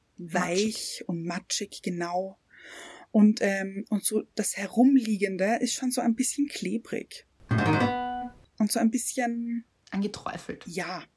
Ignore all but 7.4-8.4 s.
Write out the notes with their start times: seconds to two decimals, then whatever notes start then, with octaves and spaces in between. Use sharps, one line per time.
7.51 A2
7.58 G#2
7.66 D#3
7.73 G#2
7.80 B3